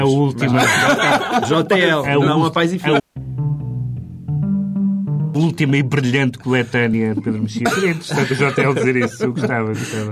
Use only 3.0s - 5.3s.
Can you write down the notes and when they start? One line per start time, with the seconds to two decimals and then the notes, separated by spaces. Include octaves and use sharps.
3.16 C2
3.38 D3
3.60 B1
3.96 F1
4.28 D3
4.43 G3
4.76 G3
5.07 D3
5.20 D#3